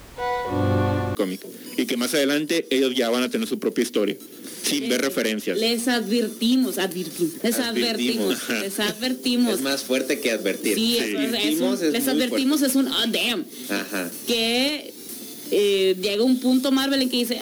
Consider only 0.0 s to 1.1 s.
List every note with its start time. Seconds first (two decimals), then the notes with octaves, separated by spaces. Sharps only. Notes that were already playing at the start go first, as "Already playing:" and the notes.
0.17 B4 F#5
0.48 G2 B2 F3 D4 F#4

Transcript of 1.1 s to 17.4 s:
cómic y que más adelante ellos ya van a tener su propia historia, sin ver referencias. Les advertimos, advertimos, les Advertimos. advertimos, les advertimos. Es más fuerte que advertir. Sí, eso es- es un- es les advertimos es un oh damn. Ajá. Que eh, llega un punto Marvel en que dice,